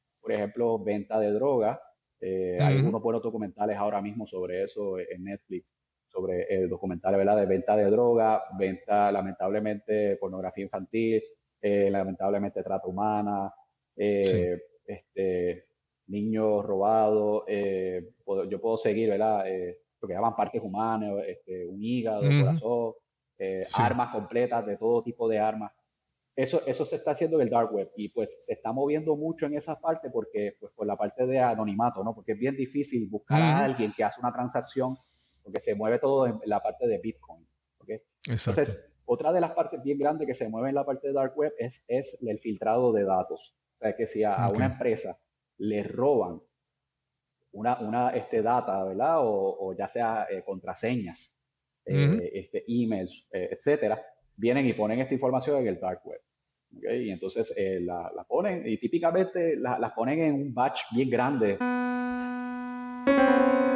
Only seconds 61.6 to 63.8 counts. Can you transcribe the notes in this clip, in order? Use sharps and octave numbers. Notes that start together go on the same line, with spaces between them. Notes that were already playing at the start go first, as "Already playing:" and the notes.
Already playing: B3
C#4
C4
B3
C4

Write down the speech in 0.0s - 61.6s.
por ejemplo, venta de droga, eh, hay unos buenos documentales ahora mismo sobre eso en Netflix, sobre eh, documentales ¿verdad? de venta de droga, venta lamentablemente pornografía infantil, eh, lamentablemente trata humana, este, niños robados, yo puedo seguir ¿verdad? lo que llaman parques humanos, este, un hígado, corazón, armas completas de todo tipo de armas eso, eso se está haciendo en el dark web y pues se está moviendo mucho en esa parte porque, pues por la parte de anonimato, ¿no? Porque es bien difícil buscar a alguien que hace una transacción porque se mueve todo en la parte de Bitcoin, ¿ok? Entonces, otra de las partes bien grandes que se mueve en la parte de dark web es, es el filtrado de datos. O sea, que si a, una empresa le roban una, una este, data, ¿verdad? O, ya sea eh, contraseñas, eh, este, emails, eh, etcétera, vienen y ponen esta información en el dark web. Y entonces eh, la, ponen, y típicamente las la ponen en un batch bien grande